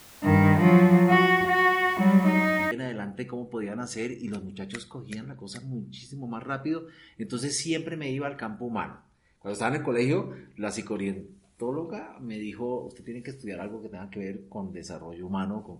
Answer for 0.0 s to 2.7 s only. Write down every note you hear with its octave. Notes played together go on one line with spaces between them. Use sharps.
G2 D#3
F3 F#3
F#4
F#4
F#3 G3
D#4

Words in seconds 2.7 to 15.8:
en adelante cómo podían hacer y los muchachos cogían la cosa muchísimo más rápido. Entonces siempre me iba al campo humano. Cuando estaba en el colegio, la me dijo, usted tiene que estudiar algo que tenga que ver con desarrollo humano, con